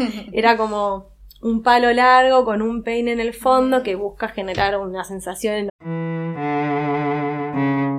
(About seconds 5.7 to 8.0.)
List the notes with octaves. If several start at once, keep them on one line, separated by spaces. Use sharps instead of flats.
E3
D3
C#3